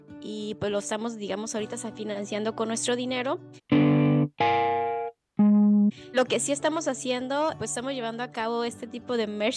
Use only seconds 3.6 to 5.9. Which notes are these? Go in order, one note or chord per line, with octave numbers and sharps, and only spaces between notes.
D3 B3 D4
A#4 F5 G#5
G#3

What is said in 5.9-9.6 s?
Lo que sí estamos haciendo, pues estamos llevando a cabo este tipo de merch.